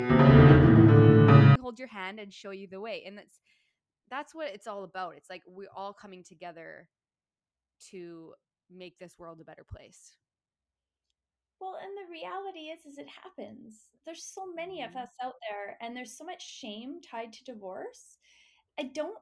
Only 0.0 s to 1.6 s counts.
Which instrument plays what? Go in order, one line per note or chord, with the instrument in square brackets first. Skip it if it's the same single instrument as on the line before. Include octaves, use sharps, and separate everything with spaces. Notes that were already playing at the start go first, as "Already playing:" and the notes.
Already playing: [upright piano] B2
[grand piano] D#2 [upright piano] C3
[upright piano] C#3
[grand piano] E1 [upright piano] D3
[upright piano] D#3
[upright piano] D#3 [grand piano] G#3
[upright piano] E3
[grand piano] A2
[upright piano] E3
[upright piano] D3 [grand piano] E3
[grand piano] A2
[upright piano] C#3 [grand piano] G#3